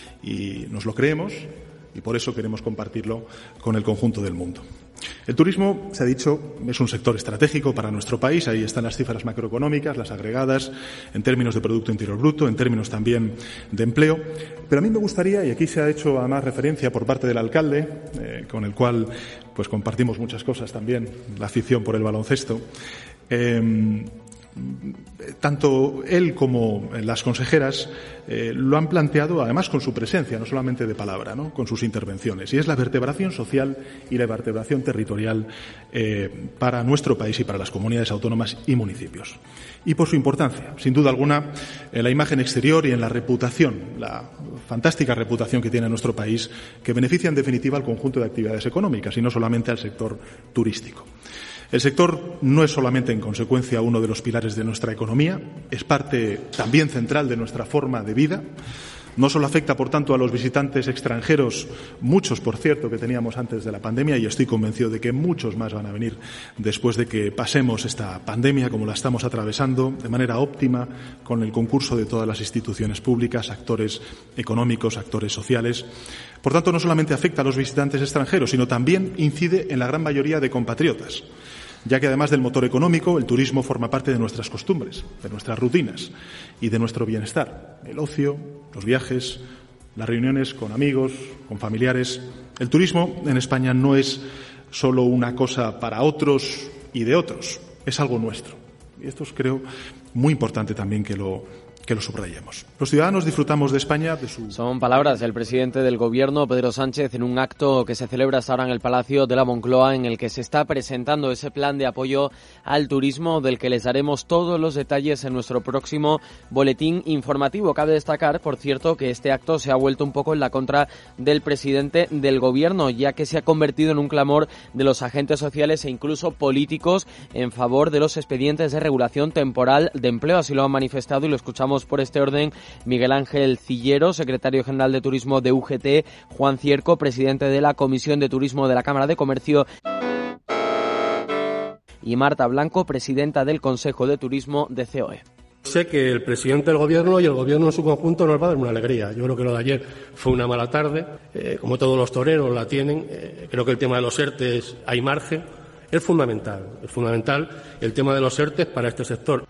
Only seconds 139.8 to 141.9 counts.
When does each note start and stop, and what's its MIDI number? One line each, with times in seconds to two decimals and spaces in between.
139.84 140.00 43
139.84 140.00 48
139.84 140.00 76
140.00 140.30 40
140.00 140.30 43
140.00 140.30 49
140.00 140.30 59
140.49 141.22 43
140.49 141.22 46
140.49 141.22 49
140.49 141.22 57
140.49 141.22 75
140.49 141.22 76
141.28 141.69 43
141.28 141.69 50
141.28 141.69 55
141.28 141.69 57
141.28 141.69 76